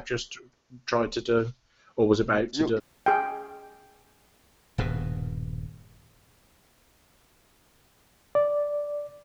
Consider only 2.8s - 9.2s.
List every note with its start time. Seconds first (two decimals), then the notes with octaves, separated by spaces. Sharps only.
3.06 G#4 G5
4.78 D#1 G2 B2
8.35 D5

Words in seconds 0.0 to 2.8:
they've just tried to do or was about to You, do?